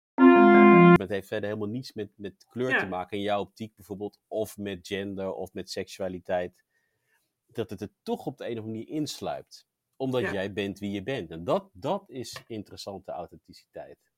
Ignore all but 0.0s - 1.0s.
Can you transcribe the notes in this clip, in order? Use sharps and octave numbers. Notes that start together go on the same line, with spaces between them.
C4 F4
G#3
G#3
F3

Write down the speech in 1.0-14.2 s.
Maar het heeft verder helemaal niets met, met kleur ja. te maken. In jouw optiek bijvoorbeeld. Of met gender, of met seksualiteit. Dat het er toch op de een of andere manier insluipt. Omdat ja. jij bent wie je bent. En dat, dat is interessante authenticiteit